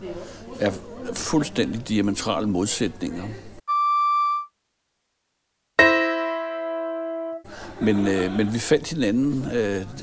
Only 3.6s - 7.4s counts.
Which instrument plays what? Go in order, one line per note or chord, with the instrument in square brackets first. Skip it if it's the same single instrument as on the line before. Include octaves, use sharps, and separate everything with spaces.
[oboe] D6
[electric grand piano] E4 C5 [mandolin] E5 [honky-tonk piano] A#6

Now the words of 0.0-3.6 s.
er fuldstændig diametrale modsætninger.